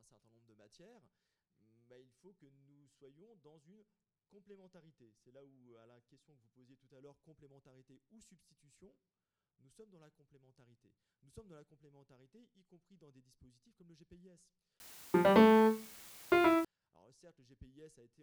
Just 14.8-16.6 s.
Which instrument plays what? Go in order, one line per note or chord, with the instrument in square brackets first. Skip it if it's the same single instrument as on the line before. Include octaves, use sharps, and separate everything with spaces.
[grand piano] F3
G3
A3
F4
E4